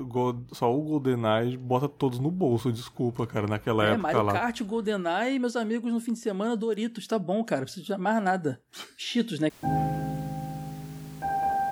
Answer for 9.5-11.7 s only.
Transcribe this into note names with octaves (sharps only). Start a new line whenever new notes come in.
C#2 C3 D#3 G5
G5
G5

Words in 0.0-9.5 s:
Go- só o GoldenEye bota todos no bolso, desculpa, cara, naquela É, época Mario lá. Kart, GoldenEye, meus amigos no fim de semana, Doritos, tá bom, cara, precisa de mais nada. Cheetos, né,